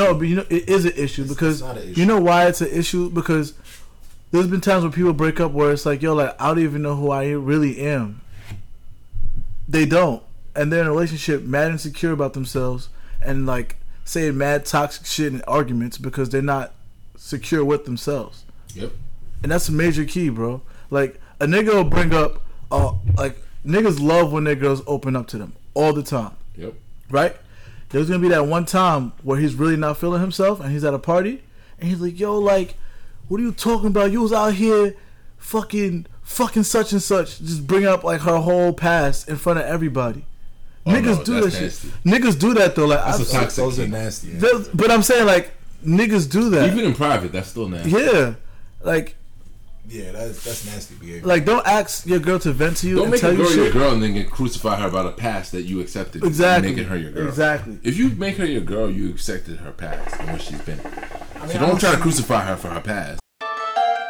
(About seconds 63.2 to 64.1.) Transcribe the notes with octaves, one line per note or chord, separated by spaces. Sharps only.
A4 E5 D6
A4 E5
A#3 F5 G5
G5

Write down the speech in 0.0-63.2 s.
No, but you know it is an issue It's- because it's issue. you know why it's an issue because there's been times when people break up where it's like, yo, like I don't even know who I really am. They don't, and they're in a relationship mad insecure about themselves and like saying mad toxic shit in arguments because they're not secure with themselves, Yep. and that's a major key, bro. Like a nigga will bring up, uh, like niggas love when their girls open up to them all the time Yep. right? There's gonna be that one time where he's really not feeling himself and he's at a party and he's like, yo, like, what are you talking about? You was out here fucking fucking such and such. Just bring up like her whole past in front of everybody. Oh, niggas no, do that that's shit. Niggas do that though. Like, That's I, a toxic Those are nasty. but I'm saying like niggas do that. Even in private, that's still nasty. yeah, like Yeah, that's that's nasty behavior. like don't ask your girl to vent to you Don't and make tell a you girl your girl and then get crucify her about a past that you accepted. Exactly. Making her your girl. Exactly. If you make her your girl, you accepted her past and what she's been. I mean, So I don't try to crucify her for her past.